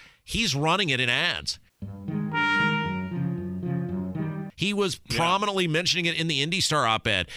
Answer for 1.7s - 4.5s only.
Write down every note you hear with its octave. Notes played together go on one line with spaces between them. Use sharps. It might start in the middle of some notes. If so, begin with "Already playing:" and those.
G2
D#3 G#3
G2 A#4
D#3 G#3
F#2
C#3 F3
F#2
C#3 F3
F#2
D#3 G3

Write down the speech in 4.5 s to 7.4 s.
He was prominently mentioning it in the Indy Star op ed.